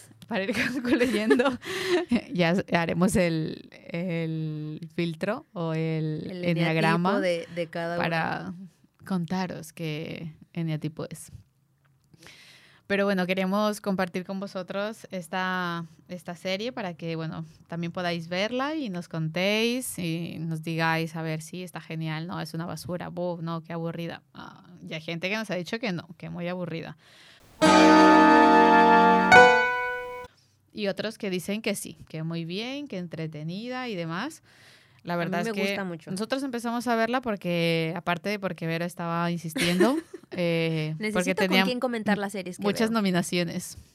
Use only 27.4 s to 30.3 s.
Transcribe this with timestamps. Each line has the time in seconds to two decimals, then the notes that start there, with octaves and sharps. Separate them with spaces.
27.62 F#2 A#3 D#4 A5
29.32 B4 F#5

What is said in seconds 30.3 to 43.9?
Y otros que dicen que sí, que muy bien, que entretenida y demás. La verdad es que nosotros empezamos a verla porque, aparte de porque Vera estaba insistiendo, eh, porque tenía con quién comentar las series. muchas nominaciones